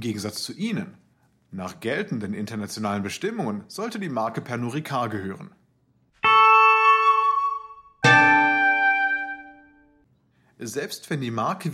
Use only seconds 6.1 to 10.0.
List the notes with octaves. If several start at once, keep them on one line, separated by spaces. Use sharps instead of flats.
A4 C#6
D4 A4 G5